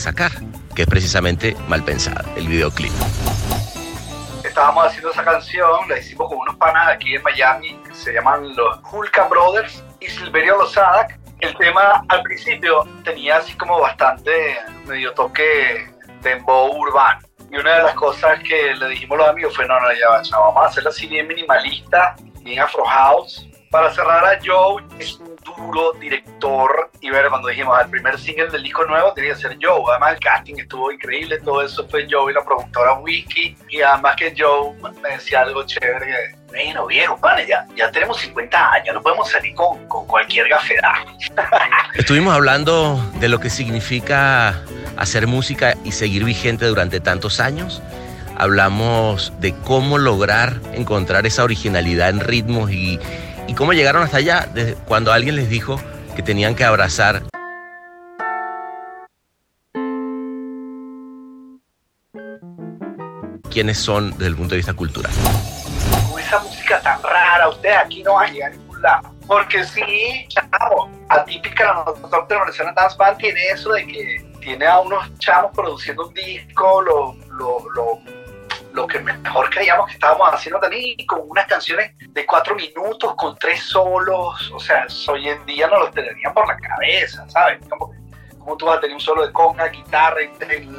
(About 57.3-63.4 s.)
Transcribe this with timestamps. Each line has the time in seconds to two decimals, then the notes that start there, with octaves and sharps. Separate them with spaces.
57.34 F4
58.19 F#4 A4 F5
59.75 C4 A4
62.14 A3 G#4 C#5 G6
62.42 F3
62.58 E3 A3 F4
62.81 G3 G#3 D4 E4 F4
62.98 E3 G4 B4 A#5 D#6
63.22 F#2 F#3 G#3 A#3 D#4 E4